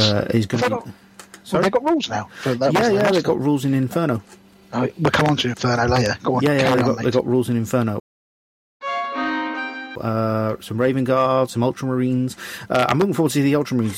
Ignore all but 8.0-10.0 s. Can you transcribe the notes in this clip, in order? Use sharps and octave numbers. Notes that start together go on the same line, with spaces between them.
C#5 F5
C4 D#4
G5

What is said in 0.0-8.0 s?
uh, is going to be. got- Sorry? Well, they've got rules now. For yeah, yeah, they've got rules in Inferno. Oh, we'll come on to Inferno later. Go on. Yeah, yeah, they've got they got rules in Inferno.